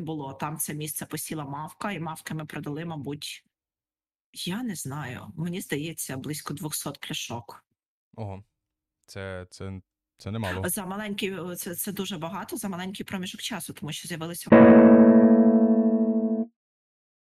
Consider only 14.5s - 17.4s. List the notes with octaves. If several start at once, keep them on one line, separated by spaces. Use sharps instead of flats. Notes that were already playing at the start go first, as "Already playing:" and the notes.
A3 A#3 E4 B4 C#5 D#5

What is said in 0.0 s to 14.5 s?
було. Там це місце посіла мавка, і мавки ми продали, мабуть, я не знаю. Мені здається, близько 200 пляшок. Ого, це це, це немало. За маленький це це дуже багато за маленький проміжок часу, тому що з'явилася